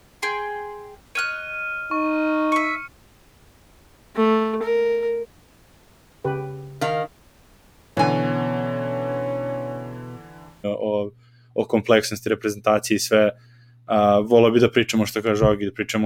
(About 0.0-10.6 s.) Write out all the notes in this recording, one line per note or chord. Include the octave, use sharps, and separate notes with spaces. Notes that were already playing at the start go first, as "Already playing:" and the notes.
G#4 G5 C6
C#5 D#5 F6 F#6 D#7
D#4 C#6
E5 C#6 C#7
A3
A#4
C#3 G4 B4
D#3 F5
B2 D3 E3 C#4 G#5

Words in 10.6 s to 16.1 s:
o, o o kompleksnosti reprezentacije i sve, uh, volao bi da pričamo što kaže Ogi, da pričamo